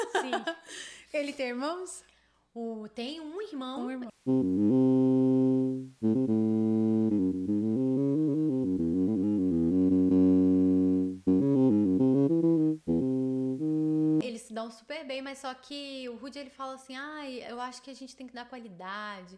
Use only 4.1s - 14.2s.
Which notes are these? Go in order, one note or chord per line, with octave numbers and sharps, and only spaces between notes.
C3
F#2
G#2
C3
A2
C3
A2
G#2
F#2
F#2
G#2
A2
C3
C#3
D#3
C#3
D#3
C3
F#2
E2
F#2
A2
F#2
G#2
F#2
E2
F#2
F#2
F#2
F#2
C#3
C3
G#2
F#2
C3
C#3
E3
E3
D#3
E2
C3
D#3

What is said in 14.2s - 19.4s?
eles se dão super bem, mas só que o Rudy ele fala assim: ai, eu acho que a gente tem que dar qualidade.